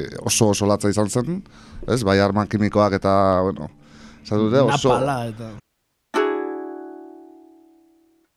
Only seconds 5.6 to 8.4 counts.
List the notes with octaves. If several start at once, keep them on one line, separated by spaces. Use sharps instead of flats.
D4 E4 F#4 G#4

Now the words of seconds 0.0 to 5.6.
oso oso latza izan zen, ez? Bai arma kimikoak eta, bueno, esaten dute oso, Napala eta...